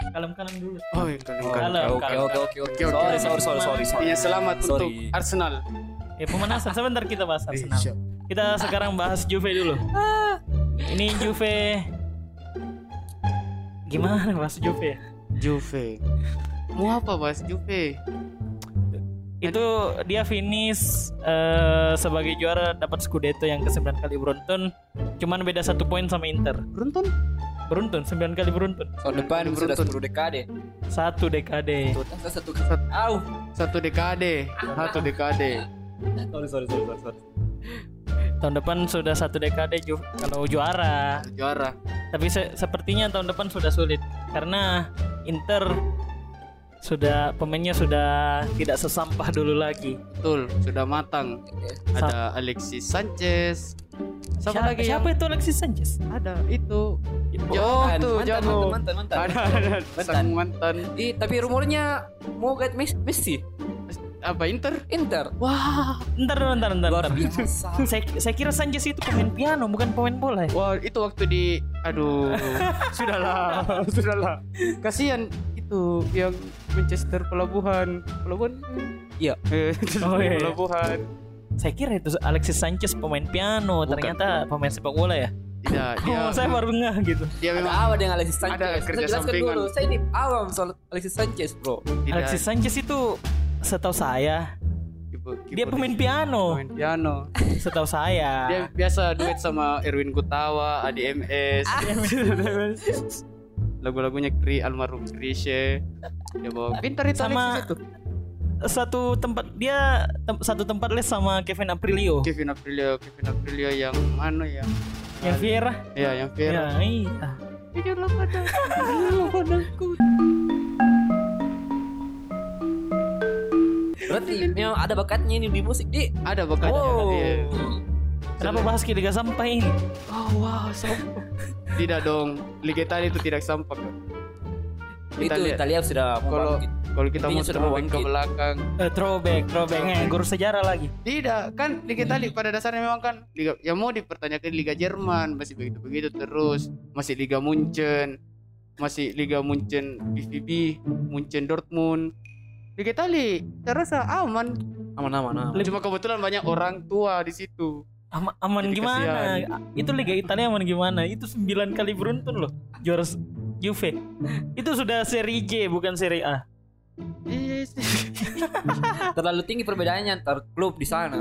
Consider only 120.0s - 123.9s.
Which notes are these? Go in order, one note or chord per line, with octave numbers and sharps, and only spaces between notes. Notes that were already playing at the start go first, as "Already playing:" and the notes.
Already playing: A#3
E4
C#4
A#3
F#3
C#4
C#4
C#4
F#3
E4
F#3
A4
E4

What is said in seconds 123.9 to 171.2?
Berarti memang ada bakatnya ini di musik, Di. Ada bakatnya. Wow. Iya. Kenapa bahas ke Liga Sampah ini? Oh wow, sampah. Tidak dong, Liga Italia itu tidak sampah. Kak. Itu Italia. Italia sudah Kalau membangkit. Kalau kita Intinya mau sudah throwback ke belakang, Eh, throwback, throwback, eh, guru sejarah lagi. Tidak, kan Liga Italia pada dasarnya memang kan Liga yang mau dipertanyakan Liga Jerman masih begitu-begitu terus, masih Liga Munchen, masih Liga Munchen BVB, Munchen Dortmund. Liga Italia terasa aman, Aman-aman. aman. cuma kebetulan banyak orang tua di situ. Ama- aman Jadi gimana? kasihan. Itu Liga Italia aman gimana? Itu 9 kali beruntun loh juara Juve. Itu sudah Serie J bukan Serie A. Terlalu tinggi perbedaannya antar klub di sana.